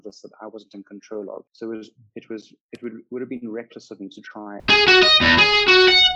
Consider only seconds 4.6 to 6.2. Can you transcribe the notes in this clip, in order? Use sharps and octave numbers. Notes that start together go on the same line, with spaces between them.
G#4
F#4
D#5
E2
G#4
F#4
F#5